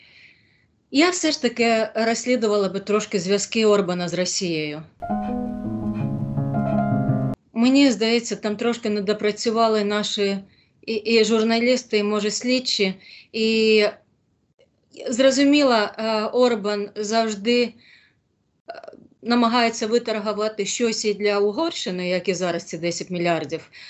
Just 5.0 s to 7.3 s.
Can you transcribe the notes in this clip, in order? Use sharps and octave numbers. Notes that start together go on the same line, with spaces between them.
F5
G#3 F#5
B3
B3
A2
G#3
C#3
C#3
C#3
G#3 F5
E5
G#3
F5
C3
C3